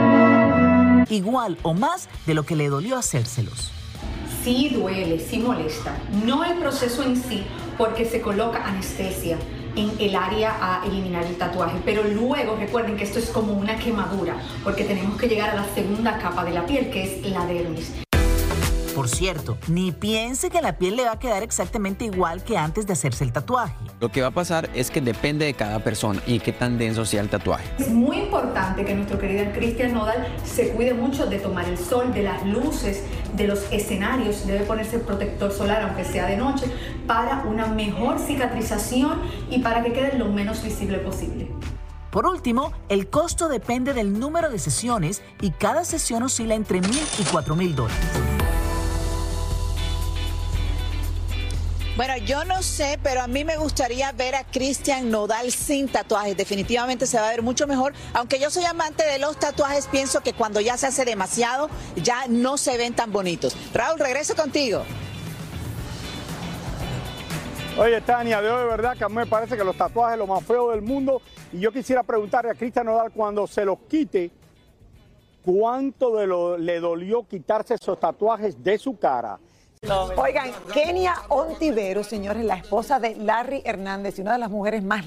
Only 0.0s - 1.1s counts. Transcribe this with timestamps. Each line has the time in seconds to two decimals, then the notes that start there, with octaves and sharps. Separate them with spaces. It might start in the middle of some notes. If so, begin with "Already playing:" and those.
Already playing: A#2 A#3 C#4 E4
0.13 E5
0.51 F#2 E3 B3 E5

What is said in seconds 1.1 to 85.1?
igual o más de lo que le dolió hacérselos. Sí duele, sí molesta. No el proceso en sí, porque se coloca anestesia en el área a eliminar el tatuaje, pero luego recuerden que esto es como una quemadura, porque tenemos que llegar a la segunda capa de la piel, que es la dermis. Por cierto, ni piense que la piel le va a quedar exactamente igual que antes de hacerse el tatuaje. Lo que va a pasar es que depende de cada persona y qué tan denso sea el tatuaje. Es muy importante que nuestro querido Cristian Nodal se cuide mucho de tomar el sol, de las luces, de los escenarios. Debe ponerse protector solar, aunque sea de noche, para una mejor cicatrización y para que quede lo menos visible posible. Por último, el costo depende del número de sesiones y cada sesión oscila entre mil y cuatro mil dólares. Bueno, yo no sé, pero a mí me gustaría ver a Cristian Nodal sin tatuajes. Definitivamente se va a ver mucho mejor. Aunque yo soy amante de los tatuajes, pienso que cuando ya se hace demasiado, ya no se ven tan bonitos. Raúl, regreso contigo. Oye, Tania, de verdad que a mí me parece que los tatuajes son lo más feo del mundo. Y yo quisiera preguntarle a Cristian Nodal cuando se los quite, ¿cuánto de lo, le dolió quitarse esos tatuajes de su cara? Oigan, Kenia Ontivero, señores, la esposa de Larry Hernández y una de las mujeres más